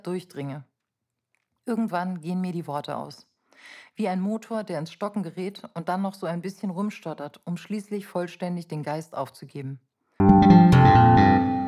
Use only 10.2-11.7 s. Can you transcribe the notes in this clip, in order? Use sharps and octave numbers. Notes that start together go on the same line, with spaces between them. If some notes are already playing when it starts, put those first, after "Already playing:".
Already playing: G2
G3
G3
F3
F2 C3
G2
A#2
G2